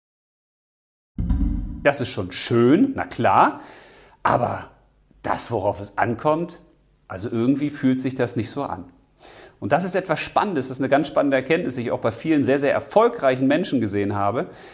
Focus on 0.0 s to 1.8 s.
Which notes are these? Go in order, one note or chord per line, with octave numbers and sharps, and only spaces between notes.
F3
C#4
D4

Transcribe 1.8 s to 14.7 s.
Das ist schon schön, na klar, aber das, worauf es ankommt, also irgendwie fühlt sich das nicht so an. Und das ist etwas Spannendes, das ist eine ganz spannende Erkenntnis, die ich auch bei vielen sehr, sehr erfolgreichen Menschen gesehen habe,